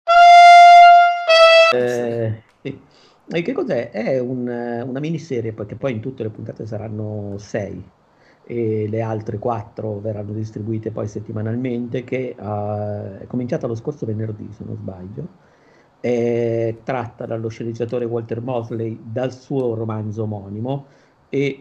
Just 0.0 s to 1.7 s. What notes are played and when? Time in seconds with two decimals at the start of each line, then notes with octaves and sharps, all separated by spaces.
0.09 F5
1.29 E5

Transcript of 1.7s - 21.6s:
essere. Eh, e che cos'è? È un, una miniserie, perché poi in tutte le puntate saranno sei e le altre quattro verranno distribuite poi settimanalmente, che uh, è cominciata lo scorso venerdì, se non sbaglio. È tratta dallo sceneggiatore Walter Mosley dal suo romanzo omonimo e,